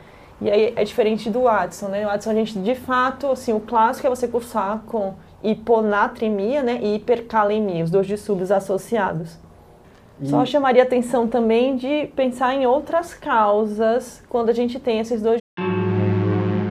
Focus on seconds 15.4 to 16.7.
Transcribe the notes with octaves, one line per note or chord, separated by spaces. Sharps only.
G#2 F3 F#3